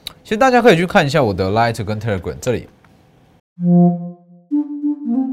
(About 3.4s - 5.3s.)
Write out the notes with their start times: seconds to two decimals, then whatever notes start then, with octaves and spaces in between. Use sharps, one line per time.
3.58 F3
4.51 D4
4.82 D4
5.05 A#3
5.15 C4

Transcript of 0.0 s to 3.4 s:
其实大家可以去看一下我的 Light 跟 Telegram 这里